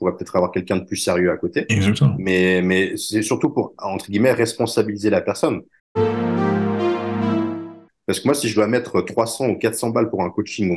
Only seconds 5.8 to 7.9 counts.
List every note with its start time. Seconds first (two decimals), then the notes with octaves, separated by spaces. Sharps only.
5.95 G#2 F3 A#3 A4
6.36 G4
6.78 F4
7.21 E4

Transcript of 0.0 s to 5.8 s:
pourrais peut-être avoir quelqu'un de plus sérieux à côté. Exactement. Mais, mais c'est surtout pour, entre guillemets, responsabiliser la personne.